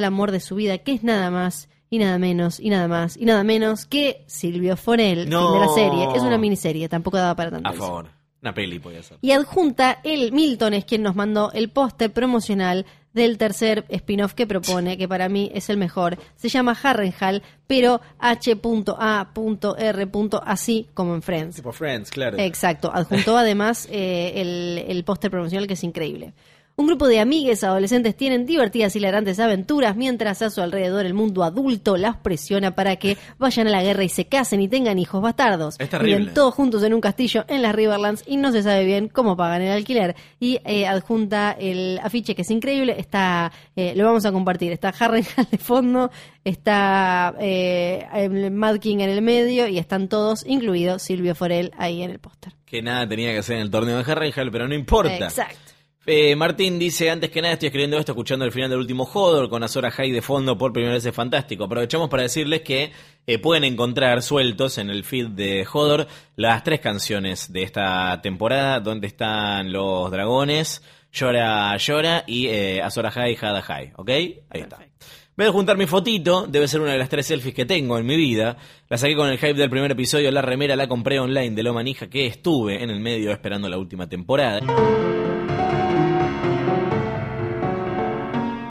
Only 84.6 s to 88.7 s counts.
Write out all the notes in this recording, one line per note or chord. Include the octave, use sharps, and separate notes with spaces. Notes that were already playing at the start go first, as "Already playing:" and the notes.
Already playing: C3
A#4
C#2 A3 A4
F3
F3
C#2 F4
F#4
C#2 F4
F#4
F3 F4
D#3
C#2
C3 F3 F4
F4
F3 F#3 F#4
C2 A3 A4
C2
A#2
C#2 F#3 F#4
C#2
A3 A4
C#3
C#3 A#3 A#4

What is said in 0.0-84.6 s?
amor de su vida, que es nada más y nada menos y nada más y nada menos que Silvio Forel, No. de la serie. Es una miniserie, tampoco daba para tanto. A eso. favor. Una peli podía ser. Y adjunta el Milton es quien nos mandó el póster promocional del tercer spin-off que propone, que para mí es el mejor. Se llama Harrenhal, pero H.A.R. así como en Friends. Tipo Friends, claro. Exacto, adjuntó además eh, el, el póster promocional que es increíble. Un grupo de amigues adolescentes tienen divertidas y hilarantes aventuras mientras a su alrededor el mundo adulto las presiona para que vayan a la guerra y se casen y tengan hijos bastardos. Es terrible. Viven todos juntos en un castillo en las Riverlands y no se sabe bien cómo pagan el alquiler. Y eh, adjunta el afiche que es increíble, está, eh, lo vamos a compartir, está Harrenhal de fondo, está eh, Mad King en el medio y están todos, incluido Silvio Forel, ahí en el póster. Que nada tenía que hacer en el torneo de Harrenhal, pero no importa. Exacto. Eh, Martín dice, antes que nada estoy escribiendo esto escuchando el final del último Hodor con Azora High de fondo por primera vez es fantástico. Aprovechamos para decirles que eh, pueden encontrar sueltos en el feed de Hodor las tres canciones de esta temporada, donde están los dragones, Llora Llora y eh, Azora High, Hada High, ¿ok? Ahí está. Voy a juntar mi fotito, debe ser una de las tres selfies que tengo en mi vida. La saqué con el hype del primer episodio, la remera la compré online de lo manija que estuve en el medio esperando la última temporada.